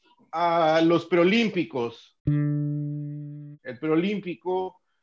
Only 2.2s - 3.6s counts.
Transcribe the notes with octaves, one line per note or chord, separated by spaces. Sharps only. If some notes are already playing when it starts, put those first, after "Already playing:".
D3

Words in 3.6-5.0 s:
El preolímpico,